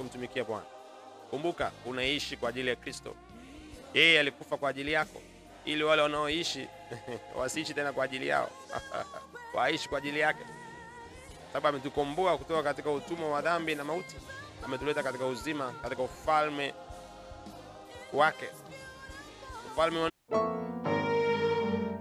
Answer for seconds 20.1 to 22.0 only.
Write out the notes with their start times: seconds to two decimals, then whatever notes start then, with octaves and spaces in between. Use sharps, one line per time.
20.31 F2 A#3 B3 A4 E5 C#6
20.85 G#1 A#4
21.23 G2 D#3 G#3
21.58 F#2 G3 A3